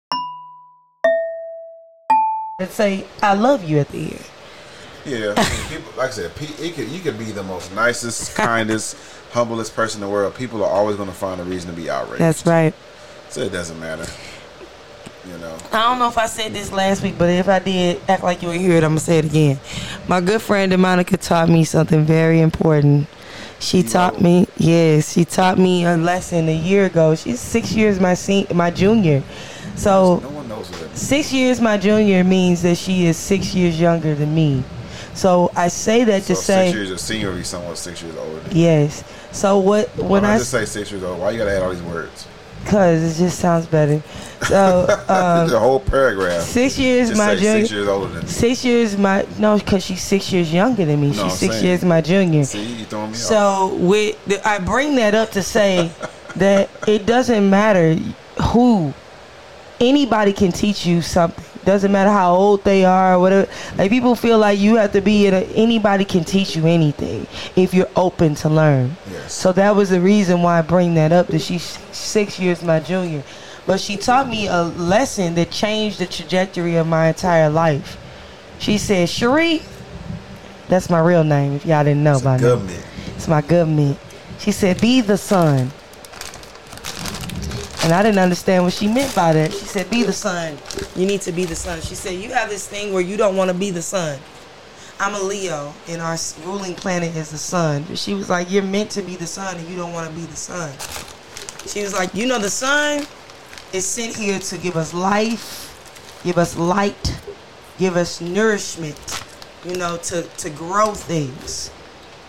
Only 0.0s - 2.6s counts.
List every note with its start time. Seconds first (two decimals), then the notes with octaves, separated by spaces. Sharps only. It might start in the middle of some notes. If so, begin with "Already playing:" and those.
0.12 B5
1.04 E5
2.10 A5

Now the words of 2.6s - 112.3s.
to say, I love you at the end. Yeah. I mean, people, like I said, it could, you could be the most nicest, kindest, humblest person in the world. People are always going to find a reason to be outraged. That's right. So it doesn't matter. You know. I don't know if I said this last week, but if I did, act like you hear it. I'm gonna say it again. My good friend Monica taught me something very important. She taught me, yes, she taught me a lesson a year ago. She's six years my sen- my junior, so No one knows that six years my junior means that she is six years younger than me. So I say that So to say six years, a senior be someone six years older. yes. So what when I just say six years old? Why you gotta add all these words? Because it just sounds better. So um, the whole paragraph. six years Just my junior. six years older than. Six years my no, because she's six years younger than me. No, she's I'm six saying. years my junior. See, you throwing me off. So with the, I bring that up to say that it doesn't matter who anybody can teach you something. Doesn't matter how old they are or whatever. Like people feel like you have to be in a, anybody can teach you anything if you're open to learn. Yes. So that was the reason why I bring that up. That she's six years my junior, but she taught me a lesson that changed the trajectory of my entire life. She said, "Cherie, that's my real name. If y'all didn't know It's by now, it's my government." She said, "Be the sun." And I didn't understand what she meant by that. She said, Be the sun. You need to be the sun. She said, You have this thing where you don't want to be the sun. I'm a Leo, and our ruling planet is the sun. But she was like, You're meant to be the sun, and you don't want to be the sun. She was like, You know, the sun is sent here to give us life, give us light, give us nourishment, you know, to, to grow things.